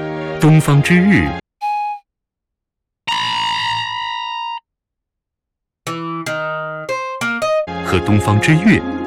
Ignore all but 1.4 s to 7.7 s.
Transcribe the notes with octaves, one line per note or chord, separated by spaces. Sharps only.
G#5
A#5 B5
E3
D#3
C5
A#3
D#5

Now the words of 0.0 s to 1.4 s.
东方之日